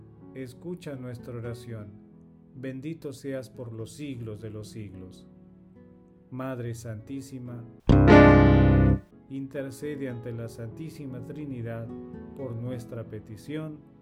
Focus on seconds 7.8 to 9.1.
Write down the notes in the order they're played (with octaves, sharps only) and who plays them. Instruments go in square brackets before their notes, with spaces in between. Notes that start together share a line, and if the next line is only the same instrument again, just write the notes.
[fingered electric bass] C2 G2
[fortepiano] F3 G#3 D4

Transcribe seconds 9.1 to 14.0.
intercede ante la Santísima Trinidad por nuestra petición.